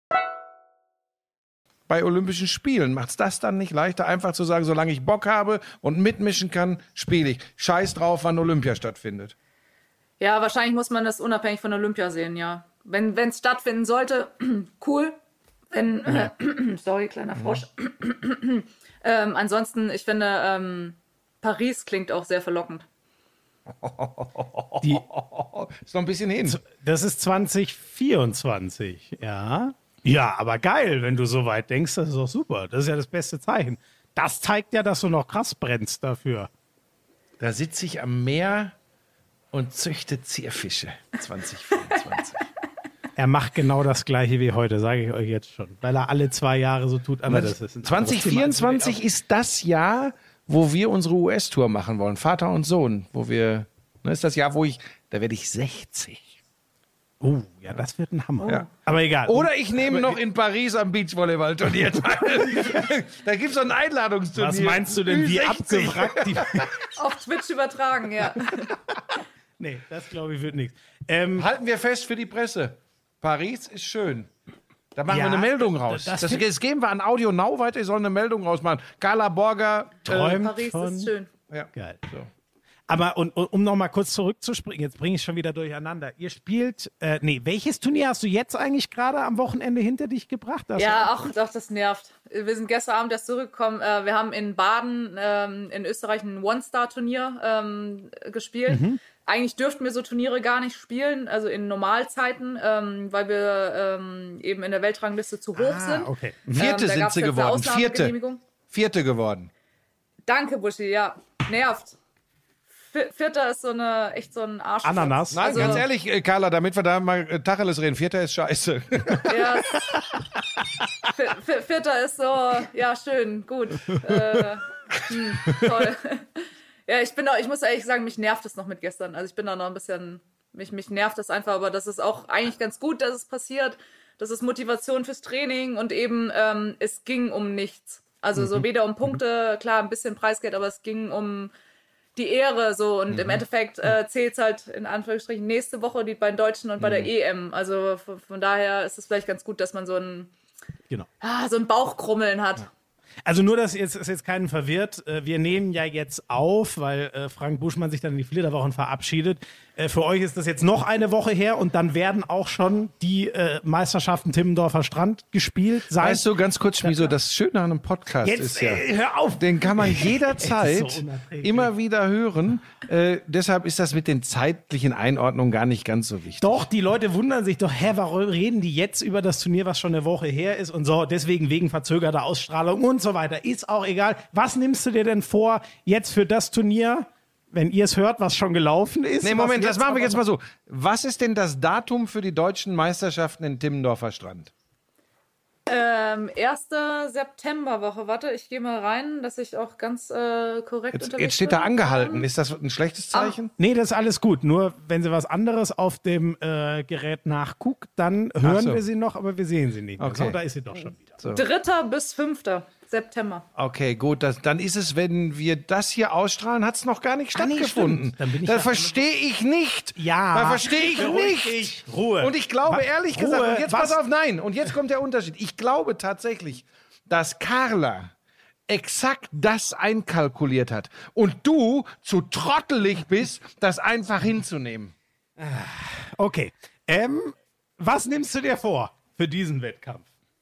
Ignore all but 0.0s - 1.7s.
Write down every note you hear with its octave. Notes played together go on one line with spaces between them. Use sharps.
E5 F#5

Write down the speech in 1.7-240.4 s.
bei Olympischen Spielen. Macht's das dann nicht leichter, einfach zu sagen, solange ich Bock habe und mitmischen kann, spiele ich. Scheiß drauf, wann Olympia stattfindet. Ja, wahrscheinlich muss man das unabhängig von Olympia sehen, ja. Wenn es stattfinden sollte, cool. Wenn, äh, sorry, kleiner Frosch. ähm, ansonsten, ich finde, ähm, Paris klingt auch sehr verlockend. Die, Ist noch ein bisschen hin. das ist 2024, ja. Ja, aber geil, wenn du so weit denkst, das ist doch super. Das ist ja das beste Zeichen. Das zeigt ja, dass du noch krass brennst dafür. Da sitze ich am Meer und züchte Zierfische. 2024. Er macht genau das gleiche wie heute, sage ich euch jetzt schon. Weil er alle zwei Jahre so tut, aber das ist ein anderes Thema. 2024 ist das Jahr, wo wir unsere US-Tour machen wollen. Vater und Sohn. Wo wir, ne, ist das Jahr, wo ich, da werde ich 60. Oh, ja, das wird ein Hammer. Ja. Aber egal. Oder ich nehme noch in Paris am Beachvolleyball-Turnier teil. da gibt es ein Einladungsturnier. Was meinst du denn, wie Ü60? abgewrackt die... Auf Twitch übertragen, ja. nee, das glaube ich wird nichts. Ähm, Halten wir fest für die Presse. Paris ist schön. Da machen Ja, wir eine Meldung raus. das- Das, das- geben wir an Audio Now weiter. Die sollen eine Meldung rausmachen. Carla Borger. träumt Paris von... ist schön. Äh, ja. Geil. Aber und, und, um noch mal kurz zurückzuspringen, jetzt bringe ich schon wieder durcheinander. Ihr spielt, äh, nee, welches Turnier hast du jetzt eigentlich gerade am Wochenende hinter dich gebracht? Das Ja, ach, doch, das nervt. Wir sind gestern Abend erst zurückgekommen. Äh, wir haben in Baden ähm, in Österreich ein One-Star-Turnier ähm, gespielt. Mhm. Eigentlich dürften wir so Turniere gar nicht spielen, also in Normalzeiten, ähm, weil wir ähm, eben in der Weltrangliste zu hoch Ah, sind. okay. Vierte Ähm, sind sie geworden. Vierte. Vierte geworden. Danke, Buschi, ja. Nervt. Vi- Vierter ist so eine, echt so ein Arsch. Ananas. Nein, Also- ganz ehrlich, äh, Carla, damit wir da mal äh, Tacheles reden. Vierter ist scheiße. Ja, Vierter ist so, ja, schön, gut. Äh, hm, toll. Ja, ich bin auch, ich muss ehrlich sagen, mich nervt es noch mit gestern. Also ich bin da noch ein bisschen, mich, mich nervt es einfach, aber das ist auch eigentlich ganz gut, dass es passiert. Das ist Motivation fürs Training und eben, ähm, es ging um nichts. Also so weder um Punkte, klar, ein bisschen Preisgeld, aber es ging um die Ehre so und im Endeffekt äh, zählt's halt in Anführungsstrichen nächste Woche die bei den Deutschen und bei der EM. Also von, von daher ist es vielleicht ganz gut, dass man so ein Genau. ah, so ein Bauchkrummeln hat. Also nur, dass jetzt, ist jetzt keinen verwirrt. Äh, Wir nehmen ja jetzt auf, weil äh, Frank Buschmann sich dann in die Flitterwochen verabschiedet. Äh, Für euch ist das jetzt noch eine Woche her und dann werden auch schon die Meisterschaften Timmendorfer Strand gespielt sein. Weißt du, ganz kurz, wieso das Schöne an einem Podcast jetzt ist ja. äh, hör auf! Den kann man jederzeit so immer wieder hören. Äh, deshalb ist das mit den zeitlichen Einordnungen gar nicht ganz so wichtig. Doch, die Leute wundern sich doch, hä, warum reden die jetzt über das Turnier, was schon eine Woche her ist und so, deswegen wegen verzögerter Ausstrahlung und so weiter. Ist auch egal. Was nimmst du dir denn vor jetzt für das Turnier, wenn ihr es hört, was schon gelaufen ist? Nee, was Moment, das machen wir jetzt mal so. Was ist denn das Datum für die deutschen Meisterschaften in Timmendorfer Strand? Ähm, erste Septemberwoche. Warte, ich gehe mal rein, dass ich auch ganz äh, korrekt Jetzt, unterwegs jetzt steht da angehalten. Ist das ein schlechtes Zeichen? Nee, das ist alles gut. Nur wenn sie was anderes auf dem äh, Gerät nachguckt, dann hören so. wir sie noch, aber wir sehen sie nicht. Okay. So, da ist sie doch schon wieder. Dritter bis fünfter September. Okay, gut. Das, dann ist es, wenn wir das hier ausstrahlen, hat es noch gar nicht Ah, nee, stattgefunden. stimmt. Dann bin ich das verstehe ich nicht. Ja. Das verstehe ich Beruhig nicht. dich. Ruhe. Und ich glaube, Wa- ehrlich Ruhe. gesagt, und jetzt Was? pass auf, nein. Und jetzt kommt der Unterschied. Ich glaube tatsächlich, dass Carla exakt das einkalkuliert hat und du zu trottelig bist, das einfach hinzunehmen. Okay. Ähm, was nimmst du dir vor für diesen Wettkampf?